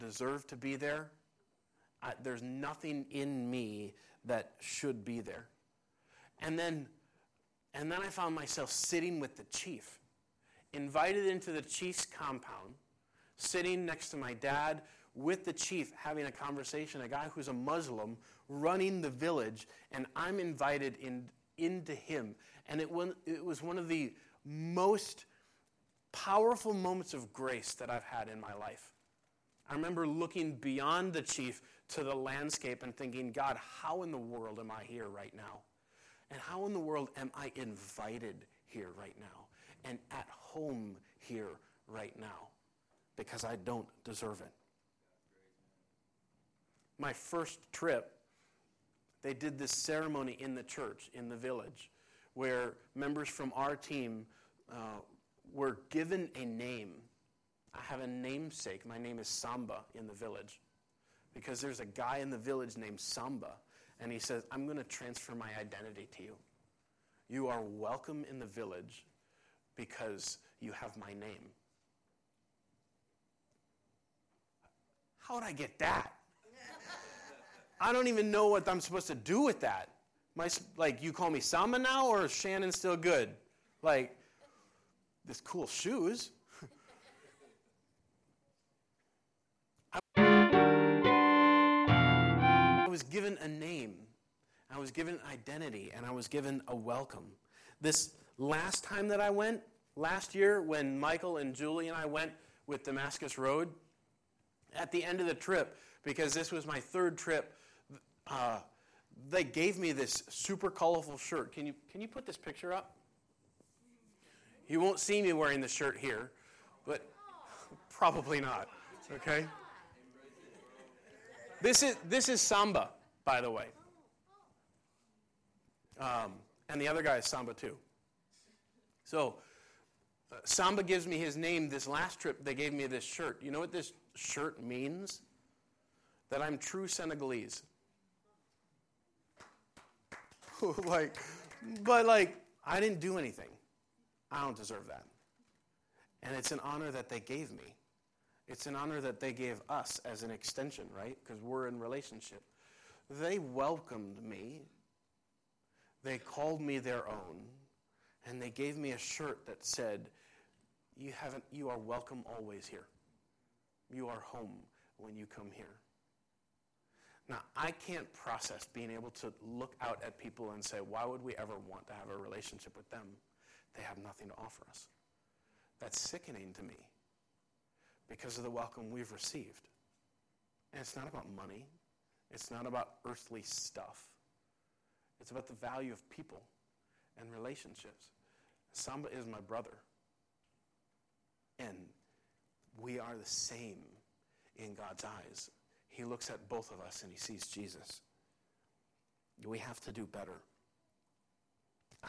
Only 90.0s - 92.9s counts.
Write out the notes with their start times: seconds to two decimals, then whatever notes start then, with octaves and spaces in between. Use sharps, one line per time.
90.17 D3 F#3 G#3 F4 D5
90.52 D#3 G3 D4 F#4 A#4
91.04 D4 F#4 B4 C6
91.88 F2 B2 E3 F5
92.40 F4 G5